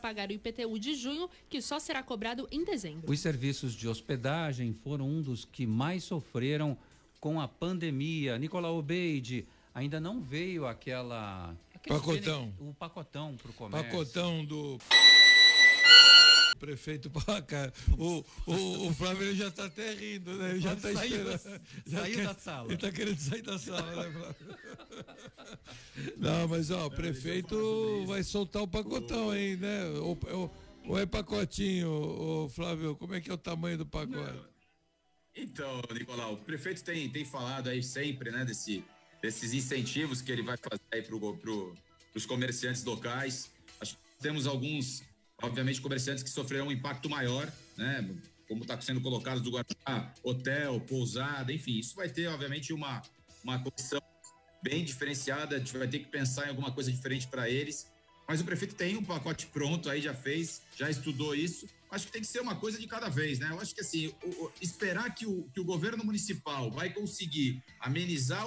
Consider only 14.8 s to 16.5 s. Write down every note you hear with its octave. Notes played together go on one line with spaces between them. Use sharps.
B6
F6 F#6